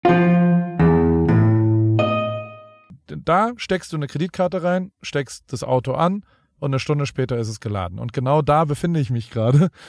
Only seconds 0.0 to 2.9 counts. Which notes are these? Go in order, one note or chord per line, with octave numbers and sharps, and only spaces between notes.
F3 F4
E2
A2
D#5